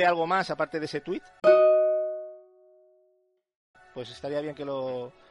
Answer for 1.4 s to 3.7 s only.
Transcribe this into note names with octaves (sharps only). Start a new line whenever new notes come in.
F#4 D#5